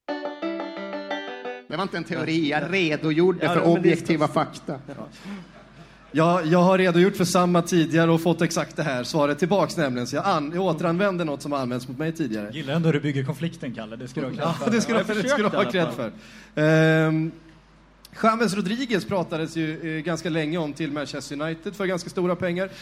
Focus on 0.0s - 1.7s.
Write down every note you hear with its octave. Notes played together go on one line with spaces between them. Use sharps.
D4 F#4
D4
G3 E4
D4
G3
D4
D4 G4
B3
B3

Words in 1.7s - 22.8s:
Det var inte en teori, jag redogjorde Ja, för objektiva fakta. Ja, jag har redogjort för samma tidigare och fått exakt det här svaret tillbaks nämligen. Så jag, an, jag återanvänder något som har använts mot mig tidigare. Gillar ändå hur du bygger konflikten, Kalle. Det ska du ha Ja, klart för. det ska du Ja, jag det ska du ha cred för. Ehm, James Rodriguez pratades ju eh, ganska länge om till Manchester United för ganska stora pengar.